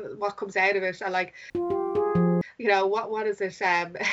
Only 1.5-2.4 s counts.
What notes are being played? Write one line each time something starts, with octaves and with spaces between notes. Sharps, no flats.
F4
G4
G#4
F3